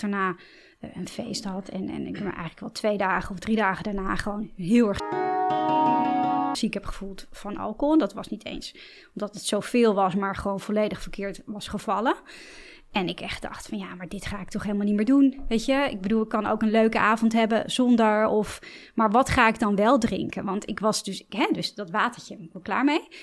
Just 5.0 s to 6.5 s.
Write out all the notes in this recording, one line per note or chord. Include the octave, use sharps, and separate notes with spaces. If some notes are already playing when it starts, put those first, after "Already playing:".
Already playing: D#4 G#4 A#4
F#4
D#4
C#4
B3
C#4
C#4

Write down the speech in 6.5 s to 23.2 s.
ziek heb gevoeld van alcohol. En dat was niet eens omdat het zoveel was, maar gewoon volledig verkeerd was gevallen. En ik echt dacht van ja, maar dit ga ik toch helemaal niet meer doen. Weet je, ik bedoel, ik kan ook een leuke avond hebben zonder of... Maar wat ga ik dan wel drinken? Want ik was dus, hè, dus dat watertje, ben ik wel klaar mee.